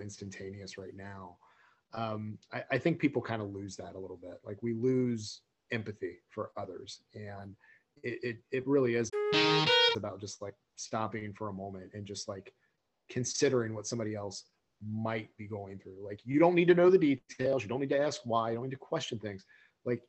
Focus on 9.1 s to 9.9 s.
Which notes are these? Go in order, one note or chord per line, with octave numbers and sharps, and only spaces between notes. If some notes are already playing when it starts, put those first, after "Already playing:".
G#4
D#3
A#4 B4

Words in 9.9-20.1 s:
about just like stopping for a moment and just like considering what somebody else might be going through. Like you don't need to know the details. You don't need to ask why. You don't need to question things. Like